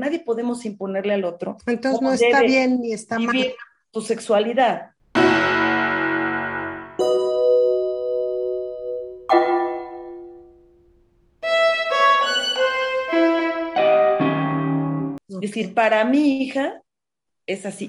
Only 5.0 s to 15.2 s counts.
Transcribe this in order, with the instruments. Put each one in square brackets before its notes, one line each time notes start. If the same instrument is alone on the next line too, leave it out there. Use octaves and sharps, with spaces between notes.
[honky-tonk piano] F#1 E4 F#4
[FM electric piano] F#4 B4 D#5
[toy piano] F4 B4 D#5 F#5 G5 D6
[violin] E5
C#5
F#6
C5
E4
[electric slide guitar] G4 D#5 F#5
D#3 C#4 G4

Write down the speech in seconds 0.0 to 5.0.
Nadie podemos imponerle al otro. Entonces no está bien ni está mal. Tu sexualidad.